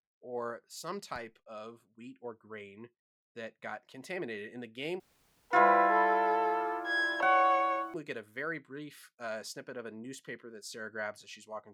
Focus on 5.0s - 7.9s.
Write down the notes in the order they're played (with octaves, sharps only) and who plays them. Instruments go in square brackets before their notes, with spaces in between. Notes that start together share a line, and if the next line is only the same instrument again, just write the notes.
[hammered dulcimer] G3 E4 F4 [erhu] B4
[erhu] A4
G#6
[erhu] C#5 [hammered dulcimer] F#5